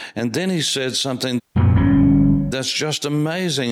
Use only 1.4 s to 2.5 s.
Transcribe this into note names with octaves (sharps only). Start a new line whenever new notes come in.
F#2 A#2 D3 B3
G1 G#2 F3 C#4